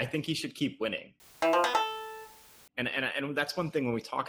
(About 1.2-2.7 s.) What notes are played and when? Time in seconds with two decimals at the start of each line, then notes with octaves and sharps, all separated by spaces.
1.42 E3
1.53 F3
1.64 B3
1.75 A4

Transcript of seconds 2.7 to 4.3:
And and and that's one thing when we talk